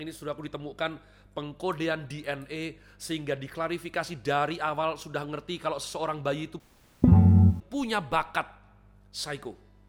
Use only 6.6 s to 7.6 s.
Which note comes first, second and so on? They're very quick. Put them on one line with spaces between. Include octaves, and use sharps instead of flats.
B3 F3 F#2 A3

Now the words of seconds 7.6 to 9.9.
punya bakat psycho,